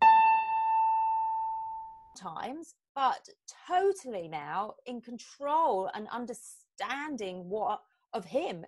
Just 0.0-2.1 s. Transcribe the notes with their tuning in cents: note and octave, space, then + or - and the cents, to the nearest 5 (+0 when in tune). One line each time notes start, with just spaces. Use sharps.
A5 +20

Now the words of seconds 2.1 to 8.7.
times but totally now in control and understanding what of him